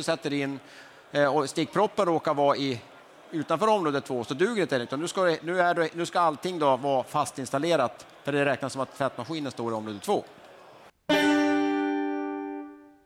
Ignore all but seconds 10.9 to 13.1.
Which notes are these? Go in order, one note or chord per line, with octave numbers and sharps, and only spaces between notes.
D4 G4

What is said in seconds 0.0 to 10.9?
sätter in eh, och stickproppen råkar vara i, utanför område 2 så duger det inte. Nu, ska, nu, är det, nu ska allting då vara fastinstallerat för det räknas som att tvättmaskinen står i område 2.